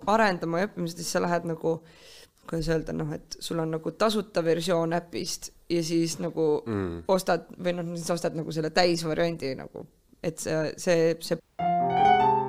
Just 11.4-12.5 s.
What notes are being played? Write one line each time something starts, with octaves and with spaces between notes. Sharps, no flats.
F3 F5
C3
F#5
G5
G#3
F#5
C3 A5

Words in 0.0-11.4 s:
arendama ja õppima, siis sa lähed nagu, kuidas öelda, noh, et sul on nagu tasuta versioon äpist ja siis nagu mm. ostad või noh, siis ostad nagu selle täisvariandi nagu et see, see, see